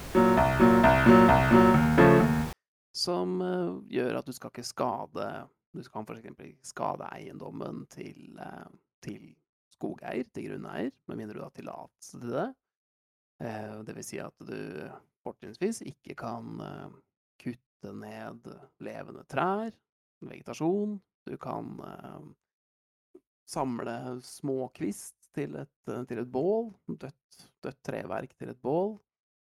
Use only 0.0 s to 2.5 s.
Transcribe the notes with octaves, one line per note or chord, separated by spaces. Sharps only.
A#2 F#3
C2
A#2 F#3
C2
A#2 F#3
C2
A#2 F#3
D#2
C#3 F3 A3
D#2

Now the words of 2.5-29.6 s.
som eh, gjør at du skal ikke skade Du kan f.eks. ikke skade eiendommen til, eh, til skogeier, til grunneier, med mindre du har tillatelse til det. Det vil si at du fortrinnsvis ikke kan kutte ned levende trær, vegetasjon. Du kan eh, samle småkvist til eh, til et bål. Dødt, dødt, treverk til et bål.